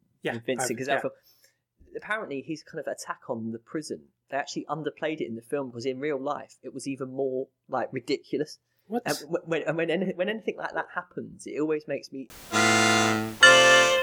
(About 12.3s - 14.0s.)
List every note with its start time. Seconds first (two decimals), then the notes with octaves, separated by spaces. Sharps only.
12.53 A2 B3 F4 F5
13.43 C3 A3 F4 C5 D5 F6 A6 F#7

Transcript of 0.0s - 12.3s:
Yeah, Vincent I've- yeah. Apparently, his kind of attack on the prison. They actually underplayed it in the film because in real life it was even more like ridiculous. What? And when and when, any, when anything like that happens, it always makes me.